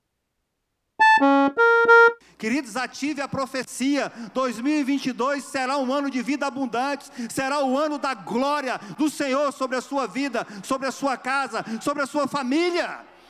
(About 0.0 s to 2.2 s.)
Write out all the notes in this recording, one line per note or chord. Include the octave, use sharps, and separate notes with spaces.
A5
C#4
A#4
A#4